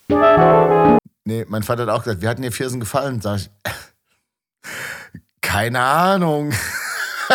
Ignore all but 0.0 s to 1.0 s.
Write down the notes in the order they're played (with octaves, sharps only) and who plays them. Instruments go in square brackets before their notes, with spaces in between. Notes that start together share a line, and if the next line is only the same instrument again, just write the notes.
[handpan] D4 G#4 D5
[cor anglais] E5
[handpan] E3 C5 [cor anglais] F#4
[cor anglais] A4
G#4
[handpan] A#3 D4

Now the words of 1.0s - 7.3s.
Nee, mein Vater hat auch gesagt, wir hatten dir Viersen gefallen. Sag ich, keine Ahnung.